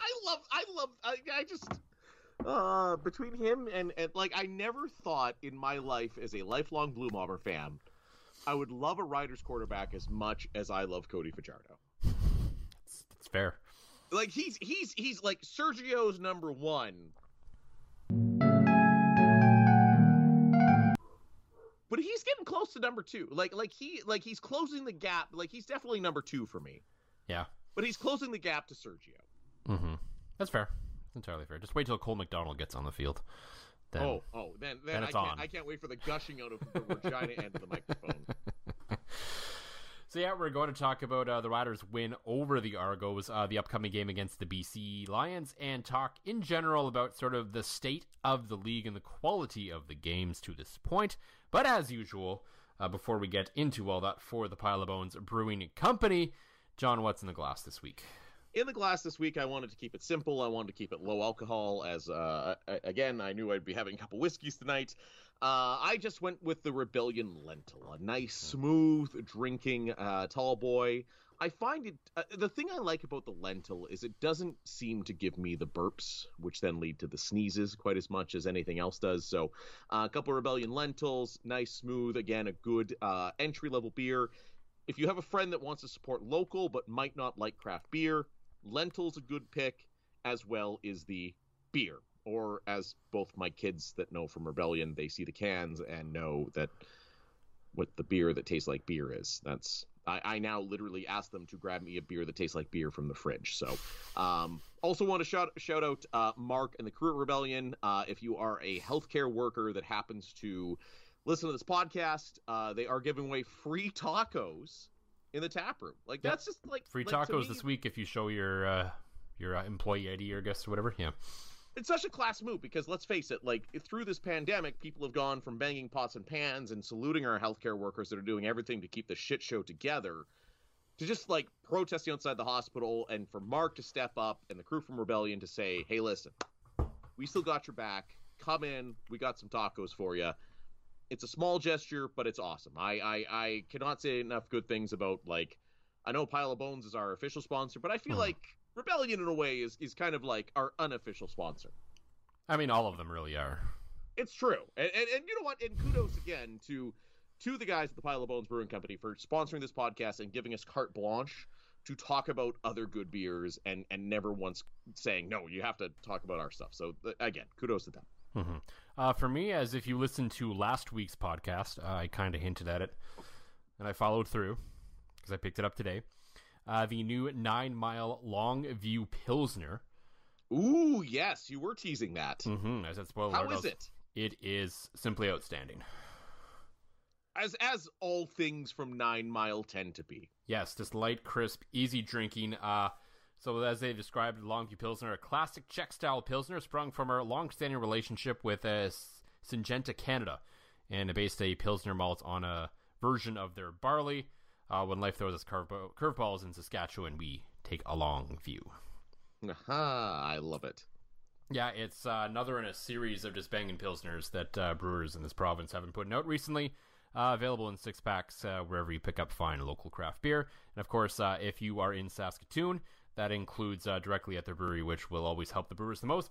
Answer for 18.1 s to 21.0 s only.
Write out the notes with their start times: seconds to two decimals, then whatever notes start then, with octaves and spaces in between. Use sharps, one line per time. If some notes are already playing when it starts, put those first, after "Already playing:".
Already playing: A2 F#3 A#3
18.41 C#3 F#3 A3 E5
18.67 G#5
19.17 A#2 F#3 A3 G#5
19.42 G5
19.67 F#5
19.93 D#3 G3 A#3
20.53 F5
20.60 F#5
20.68 A2 F#3 A3 G5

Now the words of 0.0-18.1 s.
I love, I love, I, I just uh between him and and like I never thought in my life as a lifelong Blue Bomber fan, I would love a Riders quarterback as much as I love Cody Fajardo. That's fair. Like he's he's he's like Sergio's number one